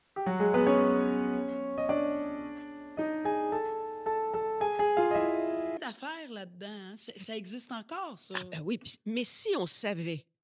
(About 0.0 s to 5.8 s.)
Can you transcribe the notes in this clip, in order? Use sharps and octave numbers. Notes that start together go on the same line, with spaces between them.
G4
F#3 F#4
G#3 G#4
B3 B4
C#4 C#5
D#5
D4 D5
D#4 D#5
G#4 G#5
A4 A5
A4 A5
A4 A5
G#4 G#5
G#4 G#5
F4 F5
D#5
E4 E5